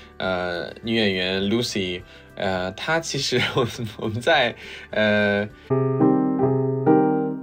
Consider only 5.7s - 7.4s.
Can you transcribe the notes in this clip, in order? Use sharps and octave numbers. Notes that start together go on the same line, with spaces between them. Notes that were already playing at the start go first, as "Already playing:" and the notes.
Already playing: C3 G#4
D#3 G3 C4 G4
G4
C3 G#4
D#3 G3 C4 G4 A#4